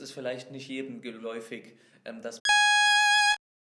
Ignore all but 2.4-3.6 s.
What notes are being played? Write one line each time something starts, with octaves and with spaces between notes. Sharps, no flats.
G#5 G#6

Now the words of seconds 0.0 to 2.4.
ist vielleicht nicht jedem geläufig, ähm, dass